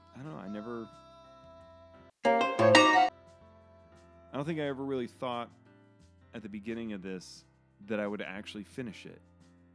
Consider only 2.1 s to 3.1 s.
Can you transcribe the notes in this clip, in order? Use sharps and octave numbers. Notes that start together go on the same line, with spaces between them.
A#3 C#4 G4
C5
A2 F4 C5 C#5
D#4 F#4 A#5 D6
F5 F#5 B6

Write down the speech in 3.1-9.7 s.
I don't think I ever really thought at the beginning of this that I would actually finish it.